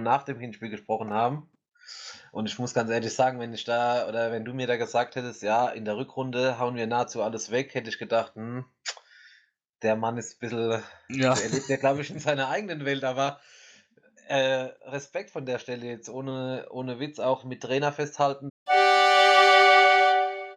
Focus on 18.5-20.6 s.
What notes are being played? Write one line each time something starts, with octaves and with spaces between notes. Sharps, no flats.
G4 D5 F#5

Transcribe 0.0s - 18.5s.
nach dem Hinspiel gesprochen haben. Und ich muss ganz ehrlich sagen, wenn ich da oder wenn du mir da gesagt hättest, ja, in der Rückrunde hauen wir nahezu alles weg, hätte ich gedacht, hm, der Mann ist ein bisschen, Ja, er lebt ja, glaube ich, in seiner eigenen Welt, aber äh, Respekt von der Stelle jetzt, ohne, ohne Witz, auch mit Trainer festhalten,